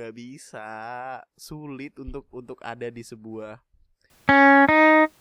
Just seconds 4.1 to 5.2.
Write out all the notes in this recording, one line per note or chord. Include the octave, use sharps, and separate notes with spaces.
C#4
D#4